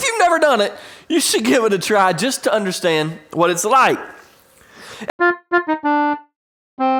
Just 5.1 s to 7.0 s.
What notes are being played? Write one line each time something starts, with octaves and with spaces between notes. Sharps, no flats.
F4
F4
D#4
D4
C4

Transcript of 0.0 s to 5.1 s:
you've never done it, you should give it a try just to understand what it's like. And